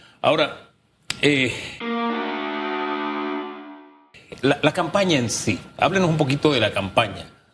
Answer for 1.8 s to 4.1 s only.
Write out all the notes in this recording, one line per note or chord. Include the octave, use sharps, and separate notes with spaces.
A#3
D4 F#4